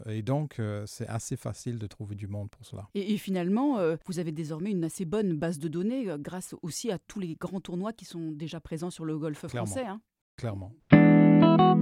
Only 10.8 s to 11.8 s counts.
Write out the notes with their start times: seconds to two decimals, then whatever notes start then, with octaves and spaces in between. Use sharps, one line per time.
10.92 E3 G#3 B3 D4
11.42 E4
11.59 F#4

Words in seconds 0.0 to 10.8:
Et donc, euh, c'est assez facile de trouver du monde pour cela. Et, et finalement, vous avez désormais une assez bonne base de données euh, grâce aussi à tous les grands tournois qui sont déjà présents sur le golf Clairement. français. hein. Clairement.